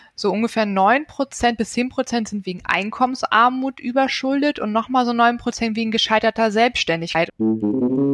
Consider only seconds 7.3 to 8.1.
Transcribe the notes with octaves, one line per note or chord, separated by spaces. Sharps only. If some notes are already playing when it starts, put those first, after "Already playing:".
A2
G#2
C3
B2
C3
C#3